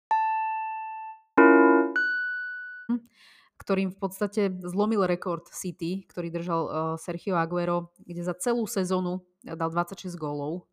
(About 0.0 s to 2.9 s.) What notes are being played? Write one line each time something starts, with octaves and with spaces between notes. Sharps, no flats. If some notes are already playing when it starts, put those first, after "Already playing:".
A5
C#4 E4 F4 A#4
F#6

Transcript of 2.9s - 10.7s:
ktorým v podstate zlomil rekord City, ktorý držal Sergio Aguero, kde za celú sezónu dal 26 gólov.